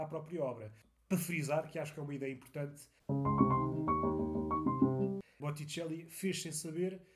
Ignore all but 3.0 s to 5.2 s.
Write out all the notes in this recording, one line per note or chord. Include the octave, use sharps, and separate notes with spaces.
C#3
C#2 C6
C3 C#6
C6
D#3
D#3
D#2 C#6
D#2
D#2
D#2
D#3 C#6
C3 C6
C3
G3